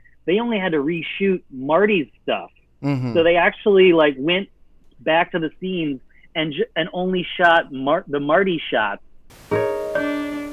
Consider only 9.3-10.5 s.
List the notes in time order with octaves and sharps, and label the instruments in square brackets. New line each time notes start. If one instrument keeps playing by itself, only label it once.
[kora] D#4 A#4 C#5 [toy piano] G#4
[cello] D4 [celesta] D5